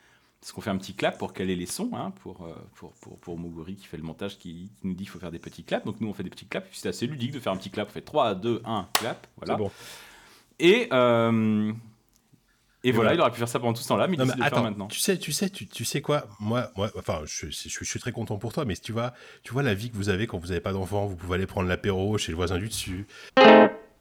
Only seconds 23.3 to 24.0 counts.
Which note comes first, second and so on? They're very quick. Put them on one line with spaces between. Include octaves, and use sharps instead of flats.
C4 G#4 A3 D#4